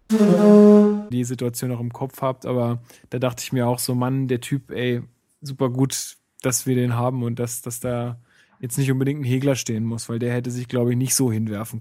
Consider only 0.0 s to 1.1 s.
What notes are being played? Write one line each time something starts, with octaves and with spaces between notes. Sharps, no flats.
A3
G#3
F3
G#3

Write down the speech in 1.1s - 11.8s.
die Situation noch im Kopf habt, aber da dachte ich mir auch so, Mann, der Typ, ey, super gut, dass wir den haben und dass, dass da jetzt nicht unbedingt ein Hegler stehen muss, weil der hätte sich, glaube ich, nicht so hinwerfen